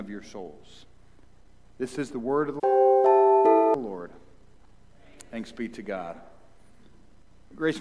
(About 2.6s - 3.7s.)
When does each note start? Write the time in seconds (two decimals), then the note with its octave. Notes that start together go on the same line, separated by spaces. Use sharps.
2.63 G4 C5 G5
3.04 G4 E5 A5
3.45 E4 A4 E5 A5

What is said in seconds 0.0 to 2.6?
of your souls. This is the word of the